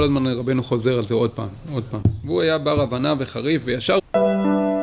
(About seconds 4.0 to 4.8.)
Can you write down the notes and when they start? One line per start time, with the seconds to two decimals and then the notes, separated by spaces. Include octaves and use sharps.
4.14 G3 B4 E5
4.45 D4